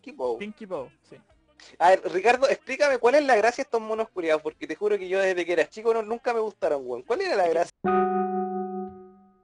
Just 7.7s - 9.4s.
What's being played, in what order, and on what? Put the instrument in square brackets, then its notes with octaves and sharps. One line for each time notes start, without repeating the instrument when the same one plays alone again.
[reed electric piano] G3 F#4 F#5 D#6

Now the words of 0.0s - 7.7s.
Pinky Pao, sí. A ver, Ricardo, explícame cuál es la gracia de estos monos culiados, porque te juro que yo desde que era chico no, nunca me gustaron, weón. ¿Cuál era la Es que gracia